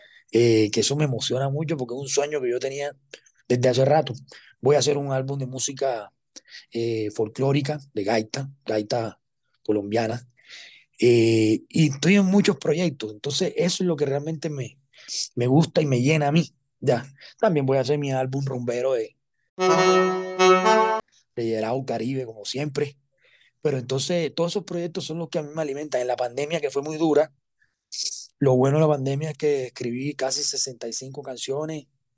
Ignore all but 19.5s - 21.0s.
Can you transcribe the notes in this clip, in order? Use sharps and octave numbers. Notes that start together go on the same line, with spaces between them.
F#3
E3
F#3
F#3
A3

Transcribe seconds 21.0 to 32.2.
de Yerao Caribe, como siempre, pero entonces todos esos proyectos son los que a mí me alimentan. En la pandemia, que fue muy dura, lo bueno de la pandemia es que escribí casi 65 canciones,